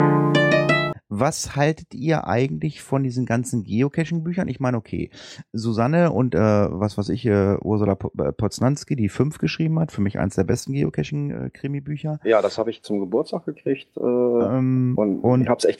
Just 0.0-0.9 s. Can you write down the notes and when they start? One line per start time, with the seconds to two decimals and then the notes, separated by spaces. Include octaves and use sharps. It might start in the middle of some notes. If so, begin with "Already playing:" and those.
Already playing: D3 F3 G#3
0.35 D5
0.51 D#5
0.69 E5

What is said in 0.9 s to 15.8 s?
was haltet ihr eigentlich von diesen ganzen Geocaching-Büchern? Ich meine, okay, Susanne und äh, was weiß ich, äh, Ursula äh, Poznanski, die fünf geschrieben hat, für mich eins der besten Geocaching-Krimi-Bücher. Ja, das habe ich zum Geburtstag gekriegt äh, Ähm, und, und ich habe es echt